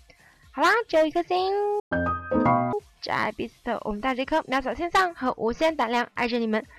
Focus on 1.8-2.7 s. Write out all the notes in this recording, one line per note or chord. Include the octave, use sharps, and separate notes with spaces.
F2 G6
D#6
A3 B3 D#4 C5
B2 F5 G5 B5 C#6 C7